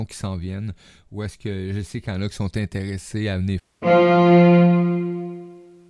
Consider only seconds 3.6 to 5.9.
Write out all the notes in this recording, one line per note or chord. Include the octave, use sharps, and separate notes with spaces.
F3 F4